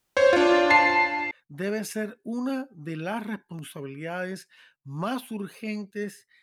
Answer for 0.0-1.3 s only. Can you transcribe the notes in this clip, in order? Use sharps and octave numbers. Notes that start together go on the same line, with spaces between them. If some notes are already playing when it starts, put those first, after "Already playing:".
C5 C#5
D4 F4
A5 C7